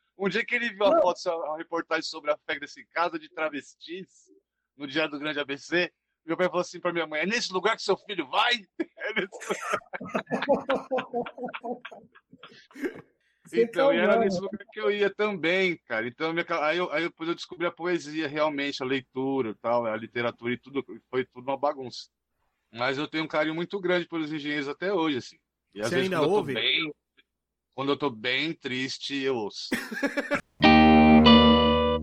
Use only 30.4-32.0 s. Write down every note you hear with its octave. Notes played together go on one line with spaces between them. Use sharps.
D#2 D#4 G4
B4 D5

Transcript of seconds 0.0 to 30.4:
Um dia que ele viu a foto, uma reportagem sobre a festa desse casa de travestis, no dia do grande ABC, meu pai falou assim pra minha mãe: é nesse lugar que seu filho vai? É nesse Você Então, e era nesse lugar que eu ia também, cara. Então, minha aí, eu, aí depois eu descobri a poesia realmente, a leitura, tal, a literatura e tudo, foi tudo uma bagunça. Mas eu tenho um carinho muito grande pelos engenheiros até hoje, assim. E às Você vezes ainda quando eu tô ouve? bem, quando eu tô bem triste, eu ouço.